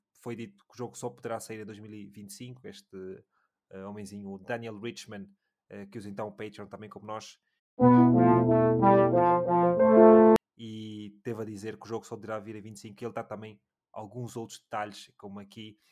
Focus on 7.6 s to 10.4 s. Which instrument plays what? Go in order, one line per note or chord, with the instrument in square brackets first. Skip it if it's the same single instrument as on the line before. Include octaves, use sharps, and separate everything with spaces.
[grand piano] B2 [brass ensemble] B3
[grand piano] E4
[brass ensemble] F3 [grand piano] A3
[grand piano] B2
[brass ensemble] A3 [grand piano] E4
[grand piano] A4
[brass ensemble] G3 [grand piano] E4
[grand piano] A4
[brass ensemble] F3 [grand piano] C5
[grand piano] C5
[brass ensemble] F3 [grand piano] C5
[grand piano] C5
[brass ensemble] A3 [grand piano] C5
[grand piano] F4
A4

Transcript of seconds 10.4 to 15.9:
e teve a dizer que o jogo só poderá vir em 25. Ele dá também alguns outros detalhes, como aqui.